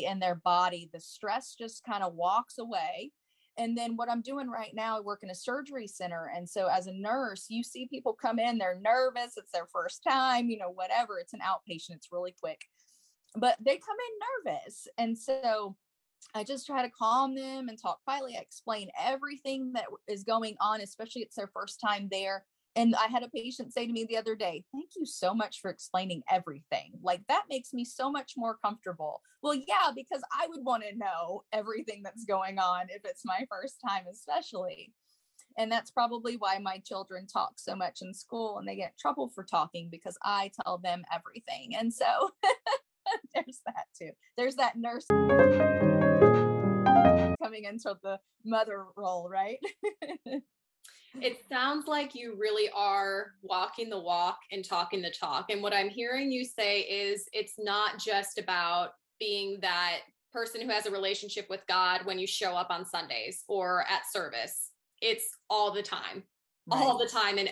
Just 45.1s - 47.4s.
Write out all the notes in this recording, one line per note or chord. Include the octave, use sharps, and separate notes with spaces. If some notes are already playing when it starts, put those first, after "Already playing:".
Already playing: F2 C#3 G#3 G#4
C#5
G2 C5
D#5
D#3 G3 C#5
C#5
A#2 G#4
G3
G5
F5
F2 D#5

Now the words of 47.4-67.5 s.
coming into the mother role, right? it sounds like you really are walking the walk and talking the talk. And what I'm hearing you say is it's not just about being that person who has a relationship with God when you show up on Sundays or at service. It's all the time, right. all the time in